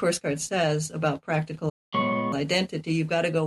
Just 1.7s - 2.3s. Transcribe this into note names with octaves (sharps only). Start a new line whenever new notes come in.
A#2 G#3 B3 C#5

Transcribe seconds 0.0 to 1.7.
Korsgaard says about practical